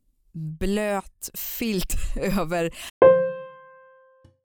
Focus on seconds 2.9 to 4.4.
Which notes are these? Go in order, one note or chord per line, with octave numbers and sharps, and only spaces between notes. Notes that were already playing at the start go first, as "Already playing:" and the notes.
C5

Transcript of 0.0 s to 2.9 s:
blöt filt över